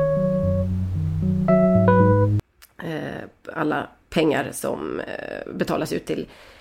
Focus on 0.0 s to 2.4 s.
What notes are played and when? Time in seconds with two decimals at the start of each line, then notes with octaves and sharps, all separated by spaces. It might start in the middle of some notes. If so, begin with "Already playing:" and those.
Already playing: D#3 C#5
0.17 F#3
0.43 F#2
0.69 F#2
0.96 D#3
1.23 F#3
1.48 F#3 E5
1.75 G#2
1.88 B4
2.00 G#2